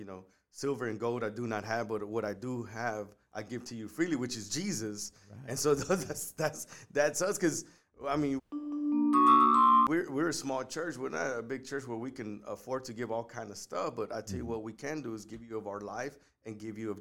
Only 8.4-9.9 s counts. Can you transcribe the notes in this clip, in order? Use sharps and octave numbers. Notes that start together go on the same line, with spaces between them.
D4
D4
A#3
F#4 C#6 D#6
D6 E6
A#3
C#6 D#6
D4 C6 D6